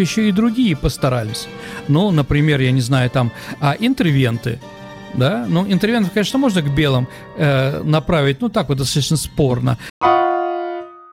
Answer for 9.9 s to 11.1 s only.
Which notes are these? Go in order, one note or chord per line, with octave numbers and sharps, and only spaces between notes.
F4 D#5 F#5 B5 C#6 D#6